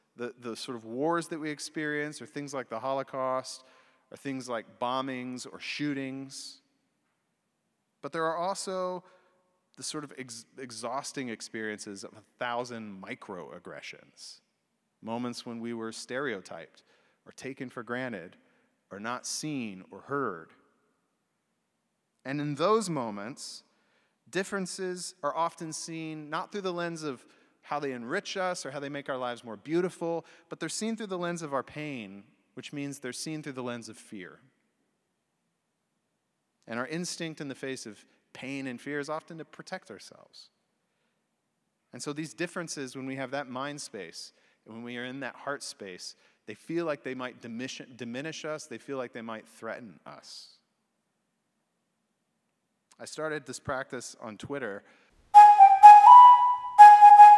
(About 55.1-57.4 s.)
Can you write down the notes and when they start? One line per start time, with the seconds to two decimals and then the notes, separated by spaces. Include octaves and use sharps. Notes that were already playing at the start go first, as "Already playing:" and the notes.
55.35 G#5
55.59 G5
55.83 G#5
56.02 G#5
56.07 B5
56.79 G#5
57.02 G#5
57.18 G#5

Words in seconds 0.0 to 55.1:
the, the sort of wars that we experience, or things like the Holocaust, or things like bombings or shootings. But there are also the sort of ex- exhausting experiences of a thousand microaggressions, moments when we were stereotyped or taken for granted or not seen or heard. And in those moments, differences are often seen not through the lens of how they enrich us or how they make our lives more beautiful, but they're seen through the lens of our pain, which means they're seen through the lens of fear. And our instinct in the face of pain and fear is often to protect ourselves. And so these differences, when we have that mind space, and when we are in that heart space, they feel like they might diminish, diminish us, they feel like they might threaten us. I started this practice on Twitter,